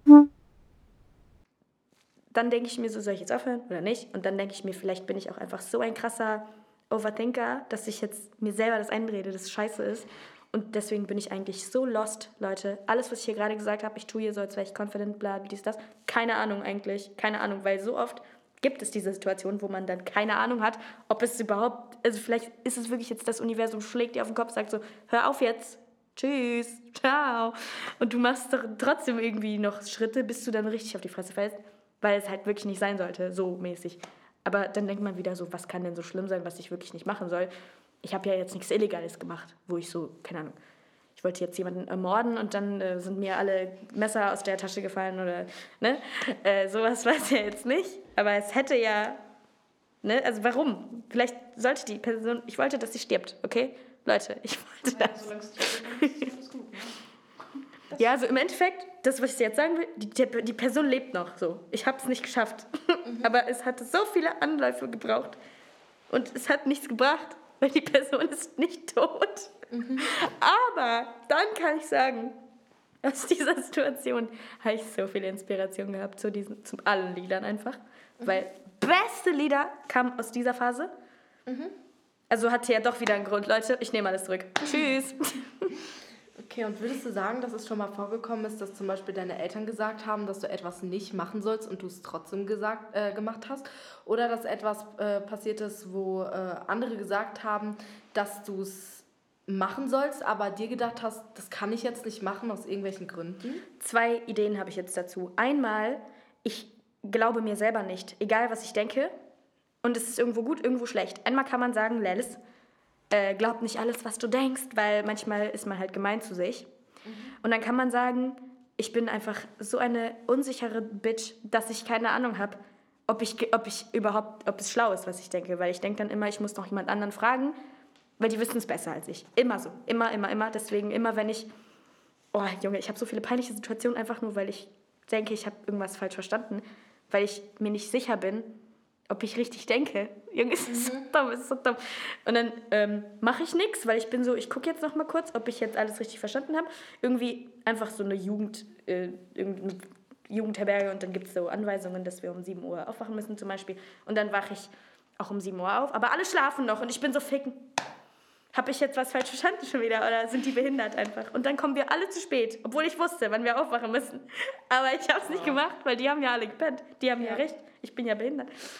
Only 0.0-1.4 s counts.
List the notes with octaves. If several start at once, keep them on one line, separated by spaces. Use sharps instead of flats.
D4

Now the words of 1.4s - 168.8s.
dann denke ich mir so, soll ich jetzt aufhören oder nicht? Und dann denke ich mir, vielleicht bin ich auch einfach so ein krasser Overthinker, dass ich jetzt mir selber das einrede, dass es scheiße ist. Und deswegen bin ich eigentlich so lost, Leute. Alles, was ich hier gerade gesagt habe, ich tue hier so, als wäre ich confident, bla, dies, das. Keine Ahnung eigentlich. Keine Ahnung, weil so oft gibt es diese Situation, wo man dann keine Ahnung hat, ob es überhaupt, also vielleicht ist es wirklich jetzt das Universum schlägt dir auf den Kopf, sagt so, hör auf jetzt, tschüss, ciao. Und du machst doch trotzdem irgendwie noch Schritte, bis du dann richtig auf die Fresse fällst, weil es halt wirklich nicht sein sollte, so mäßig. Aber dann denkt man wieder so, was kann denn so schlimm sein, was ich wirklich nicht machen soll? Ich habe ja jetzt nichts Illegales gemacht, wo ich so, keine Ahnung, ich wollte jetzt jemanden ermorden und dann äh, sind mir alle Messer aus der Tasche gefallen oder, ne? Äh, sowas es ja jetzt nicht. Aber es hätte ja, ne? Also warum? Vielleicht sollte die Person, ich wollte, dass sie stirbt, okay? Leute, ich wollte Ja, das. gut. Ne? Ja, also im Endeffekt, das, was ich jetzt sagen will, die, die, die Person lebt noch so. Ich habe es nicht geschafft. Aber es hatte so viele Anläufe gebraucht. Und es hat nichts gebracht, weil die Person ist nicht tot. Aber dann kann ich sagen, aus dieser Situation habe ich so viele Inspirationen gehabt zu diesen, zu allen Liedern einfach. Weil beste Lieder kamen aus dieser Phase. Also hatte ja doch wieder einen Grund. Leute, ich nehme alles zurück. Tschüss. Okay, und würdest du sagen, dass es schon mal vorgekommen ist, dass zum Beispiel deine Eltern gesagt haben, dass du etwas nicht machen sollst und du es trotzdem gesagt, äh, gemacht hast? Oder dass etwas äh, passiert ist, wo äh, andere gesagt haben, dass du es machen sollst, aber dir gedacht hast, das kann ich jetzt nicht machen aus irgendwelchen Gründen? Zwei Ideen habe ich jetzt dazu. Einmal, ich glaube mir selber nicht, egal was ich denke. Und es ist irgendwo gut, irgendwo schlecht. Einmal kann man sagen, Lelis, äh, glaub nicht alles, was du denkst, weil manchmal ist man halt gemein zu sich. Und dann kann man sagen, ich bin einfach so eine unsichere Bitch, dass ich keine Ahnung habe, ob ich, ob ich überhaupt, ob es schlau ist, was ich denke. Weil ich denke dann immer, ich muss noch jemand anderen fragen, weil die wissen es besser als ich. Immer so. Immer, immer, immer. Deswegen immer, wenn ich Oh, Junge, ich habe so viele peinliche Situationen einfach nur, weil ich denke, ich habe irgendwas falsch verstanden, weil ich mir nicht sicher bin, ob ich richtig denke. Junge, es ist so dumm, es ist so dumm. Und dann ähm, mache ich nichts, weil ich bin so, ich gucke jetzt noch mal kurz, ob ich jetzt alles richtig verstanden habe. Irgendwie einfach so eine Jugend, äh, irgendeine Jugendherberge und dann gibt es so Anweisungen, dass wir um 7 Uhr aufwachen müssen zum Beispiel. Und dann wache ich auch um 7 Uhr auf, aber alle schlafen noch und ich bin so ficken. Habe ich jetzt was falsch verstanden schon wieder oder sind die behindert einfach? Und dann kommen wir alle zu spät, obwohl ich wusste, wann wir aufwachen müssen. Aber ich habe es nicht gemacht, weil die haben ja alle gepennt. Die haben ja. recht. Ich bin ja behindert.